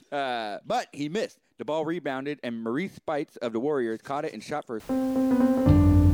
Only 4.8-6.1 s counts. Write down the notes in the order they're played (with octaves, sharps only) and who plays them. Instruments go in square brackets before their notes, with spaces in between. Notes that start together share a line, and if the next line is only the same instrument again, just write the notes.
[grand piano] C4
C4
B3
C4
C4
[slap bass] G1 F2 D3 G3 [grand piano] D4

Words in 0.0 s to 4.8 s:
Uh, but he missed. The ball rebounded, and Maurice Spites of the Warriors caught it and shot for a